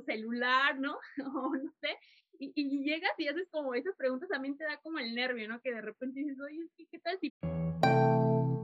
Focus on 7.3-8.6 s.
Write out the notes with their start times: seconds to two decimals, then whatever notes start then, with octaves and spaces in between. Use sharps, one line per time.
7.43 E2 C#5
7.83 C3 E3 A3 G5